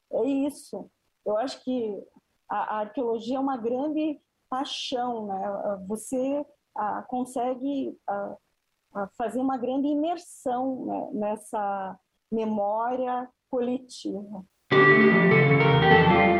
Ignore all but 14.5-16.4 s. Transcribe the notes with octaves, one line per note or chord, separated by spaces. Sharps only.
D3 G4
A3
G4
F3
C#3 A4
C#3
A#4
E2
G4
F2 A4
G3 F4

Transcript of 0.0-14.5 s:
É isso. Eu acho que a, a arqueologia é uma grande paixão, né? Você consegue fazer uma grande imersão né, nessa memória coletiva.